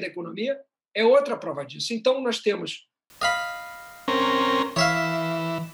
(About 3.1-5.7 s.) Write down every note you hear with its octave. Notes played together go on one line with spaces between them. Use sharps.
D#5 F5 B5
C4 C#4 A#4
E3 C#5 E5 F5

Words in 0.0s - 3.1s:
da economia é outra prova disso. Então, nós temos